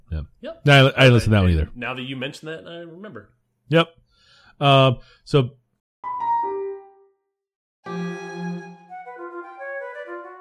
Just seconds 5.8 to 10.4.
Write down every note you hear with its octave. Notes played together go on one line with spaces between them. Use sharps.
B5
A#5
G4
F3 G4 G#5
F#5
B4
F4
F4
G5
C#5
B4
D5
F4
F#4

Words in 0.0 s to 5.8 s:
Yep. Yep. No, I, I didn't listen to that one either. Now that you mention that, I remember. Yep. Um, so